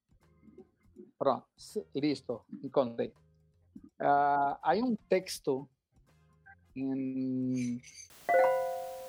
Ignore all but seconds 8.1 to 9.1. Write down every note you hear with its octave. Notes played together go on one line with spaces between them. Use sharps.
F5
C5
F#5
B5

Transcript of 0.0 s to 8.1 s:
pronto, listo, encontré. Ah, hay un texto en